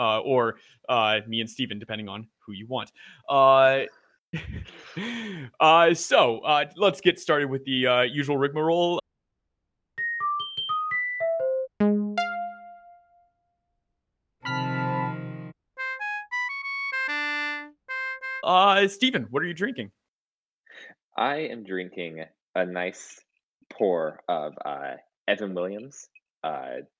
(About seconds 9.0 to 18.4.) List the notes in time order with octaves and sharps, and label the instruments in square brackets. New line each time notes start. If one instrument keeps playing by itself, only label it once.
[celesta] A#6
D6
G7
G7
D#6
B6
E5
C5
[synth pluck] G#3
F5
[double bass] C3 [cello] D#3 F3 [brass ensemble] C4 A5 [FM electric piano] B5 F6 B6
[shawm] C5
G#5
B5
C#6
C#6
C5
D4
C5
C5